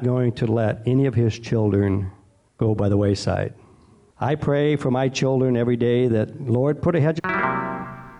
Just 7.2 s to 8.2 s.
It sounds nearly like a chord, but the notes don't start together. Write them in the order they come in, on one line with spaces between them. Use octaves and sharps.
F#3 E4 G3 A#3 C3